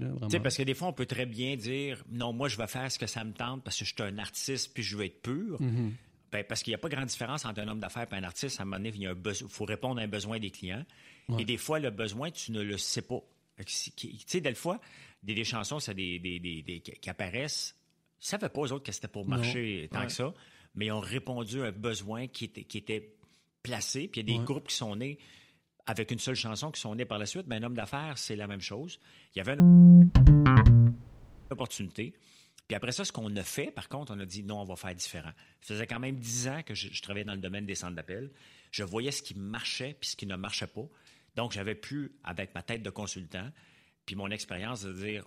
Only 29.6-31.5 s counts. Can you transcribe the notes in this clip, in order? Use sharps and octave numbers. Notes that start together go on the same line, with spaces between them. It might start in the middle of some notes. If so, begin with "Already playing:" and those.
Already playing: F3
C3
D3
C3
A2
A#2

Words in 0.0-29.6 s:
Là, parce que des fois, on peut très bien dire non, moi, je vais faire ce que ça me tente parce que je suis un artiste puis je veux être pur. Mm-hmm. Ben, parce qu'il n'y a pas grande différence entre un homme d'affaires et un artiste. À un moment donné, il faut répondre à un besoin des clients. Et des fois, le besoin, tu ne le sais pas. Tu sais, des fois, des, des chansons, c'est des, des, des, qui apparaissent ils savaient pas, eux autres, que c'était pour marcher tant que ça, mais ils ont répondu à un besoin qui était, qui était placé. Puis il y a des groupes qui sont nés avec une seule chanson qui sont nés par la suite. Mais un homme d'affaires, c'est la même chose. Il y avait une